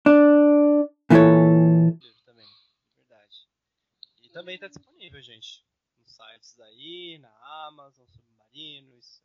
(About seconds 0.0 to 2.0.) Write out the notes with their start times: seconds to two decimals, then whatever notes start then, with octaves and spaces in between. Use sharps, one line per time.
0.06 D4
1.10 A#2 E3 E4 F#4 A4 C#5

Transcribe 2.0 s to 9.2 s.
livro também, de verdade. E também está disponível, gente, nos sites aí, na Amazon, Submarinos,